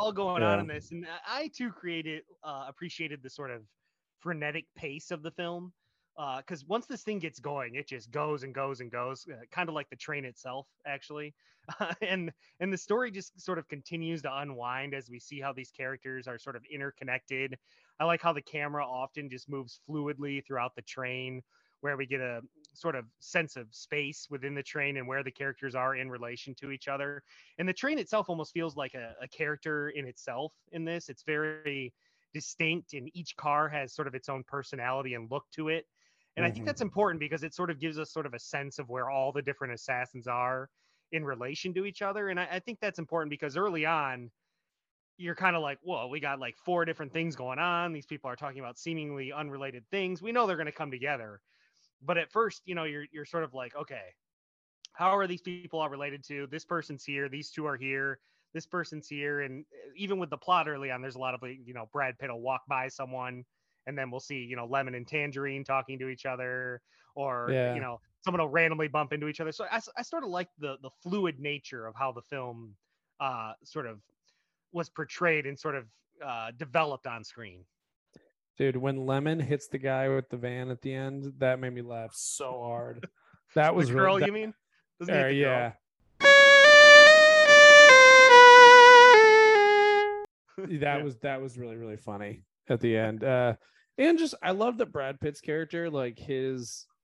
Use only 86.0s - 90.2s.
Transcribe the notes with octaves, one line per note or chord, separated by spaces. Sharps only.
C#5
D5
D#5
D5
C5
B4
A4
G#4